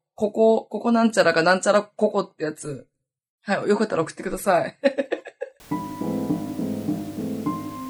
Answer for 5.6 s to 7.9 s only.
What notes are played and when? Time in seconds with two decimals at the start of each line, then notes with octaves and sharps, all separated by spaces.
5.71 G#1 B5
6.01 G#2 E3 A3 C4
6.30 G#1
6.58 G#2 E3 A3 C4
6.88 G#1
7.17 G#2 E3 A3 C4
7.46 G#1 C6
7.75 C4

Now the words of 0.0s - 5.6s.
ここ、ここなんちゃらかなんちゃらここってやつ。はい、よかったら送ってください。